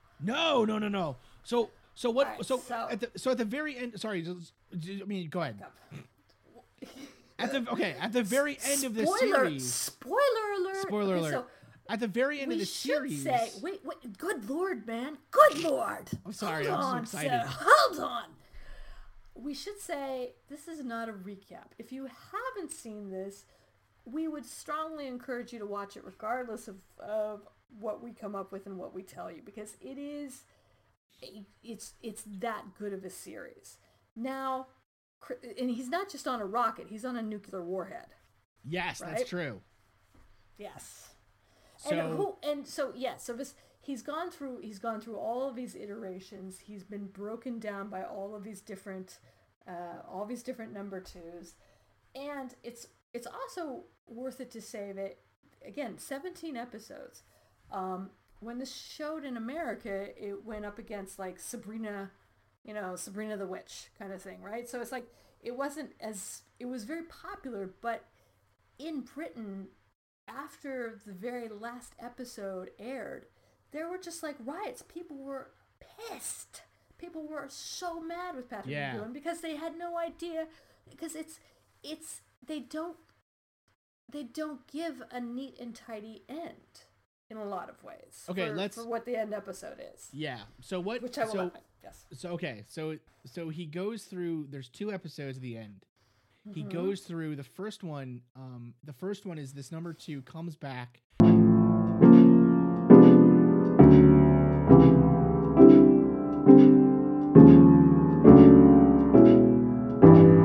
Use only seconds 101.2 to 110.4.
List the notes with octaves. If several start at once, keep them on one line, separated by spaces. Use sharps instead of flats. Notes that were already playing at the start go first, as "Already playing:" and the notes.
Already playing: A1 A2 F3
C#3 F3 A#3
C3 F3 G#3 B3 D4
D2 C#3 F#3
C#2 C3 E3
D3 G3 C4 E4
D3 G3 C4
D#2 C#3 F3 G#3
C#2 C#3 F#3 A3 D4
B2 G#3 C#4 E4
A1 G2 E3 G3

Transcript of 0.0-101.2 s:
no, no, no, no. So so what? Alright, so, so- at the so at the very end. Sorry, just- I mean, go ahead. At the okay, at the very end of the Spoiler, series. Spoiler alert. Spoiler Okay, alert. So At the very end we of the should series. say, wait, wait, good lord, man, good lord. I'm sorry, Hold I'm on, so sir. Hold on. We should say this is not a recap. If you haven't seen this, we would strongly encourage you to watch it, regardless of, of what we come up with and what we tell you, because it is, it's it's that good of a series. Now, and he's not just on a rocket; he's on a nuclear warhead. yes, Right? that's true. Yes. So and who and so yeah, so this he's gone through he's gone through all of these iterations. He's been broken down by all of these different uh, all these different number twos. And it's it's also worth it to say that again, 17 episodes. Um, when this showed in America, it went up against like Sabrina, you know, Sabrina the Witch kind of thing, right? So it's like it wasn't as it was very popular, but in Britain, after the very last episode aired, there were just like riots. People were pissed. People were so mad with Patrick Yeah. Because they had no idea. Because it's it's they don't they don't give a neat and tidy end in a lot of ways. Okay, for, let's- for what the end episode is, yeah. So what? which I will so. Yes. so okay. So so he goes through. There's two episodes at the end. He Mm-hmm. goes through the first one. Um, the first one is this number two comes back